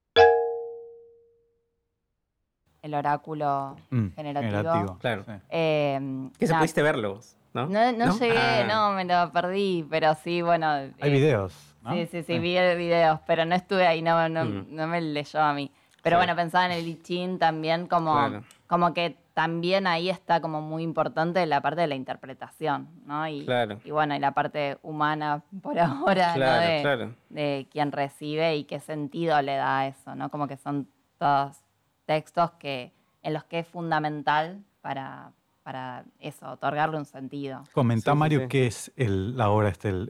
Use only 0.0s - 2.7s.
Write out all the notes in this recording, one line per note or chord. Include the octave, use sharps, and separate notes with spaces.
A#4 E5 F#5 G#5 G#6